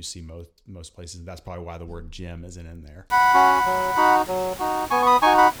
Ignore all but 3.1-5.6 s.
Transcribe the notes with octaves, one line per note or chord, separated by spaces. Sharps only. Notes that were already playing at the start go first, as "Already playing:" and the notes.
Already playing: F#5 B5
C#4 F#4
F#3
D#4 F#4
F#3
D#4 F#4
B3 G#5 C#6
C#6
B5 D#6
D#4 F#4 G#5 C#6
F#5 B5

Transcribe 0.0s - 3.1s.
see most most places. That's probably why the word gym isn't in there.